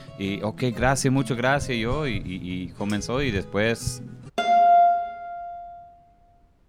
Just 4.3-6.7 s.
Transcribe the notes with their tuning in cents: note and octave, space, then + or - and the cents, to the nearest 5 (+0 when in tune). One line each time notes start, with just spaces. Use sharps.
F5 -5